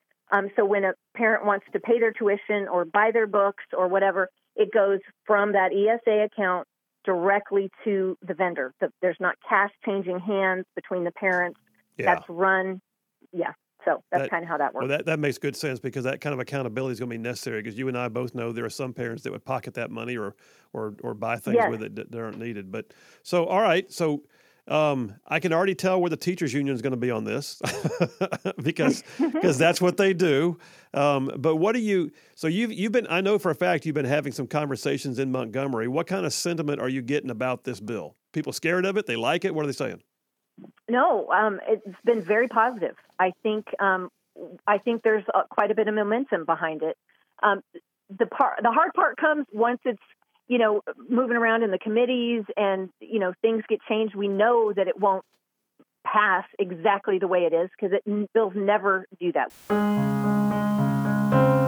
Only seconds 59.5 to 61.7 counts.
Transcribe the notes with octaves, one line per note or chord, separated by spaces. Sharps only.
G#3 G#4
C#3
G#3
G#3
C#3
G#3
C#3 C4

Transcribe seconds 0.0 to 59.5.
Um, so when a parent wants to pay their tuition or buy their books or whatever, it goes from that ESA account directly to the vendor. So there's not cash changing hands between the parents. Yeah. That's run. Yeah. So that's That- kind of how that works. Well, that, that makes good sense because that kind of accountability is going to be necessary because you and I both know there are some parents that would pocket that money or or or buy things Yes. with it that, that aren't needed. But so all right, so um, I can already tell where the teachers union is going to be on this because because that's what they do. Um, but what do you? So you've you've been I know for a fact you've been having some conversations in Montgomery. What kind of sentiment are you getting about this bill? People scared of it? They like it? What are they saying? No, um, it's been very positive. I think um, I think there's uh, quite a bit of momentum behind it. Um, the part, the hard part comes once it's you know moving around in the committees and you know things get changed. We know that it won't pass exactly the way it is because it bills never do that.